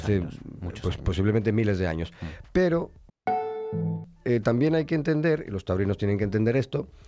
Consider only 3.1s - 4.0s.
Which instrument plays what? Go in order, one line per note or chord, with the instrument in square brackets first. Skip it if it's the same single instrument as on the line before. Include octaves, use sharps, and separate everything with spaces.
[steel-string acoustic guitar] A4 [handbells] F#5
[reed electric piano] G#2 E3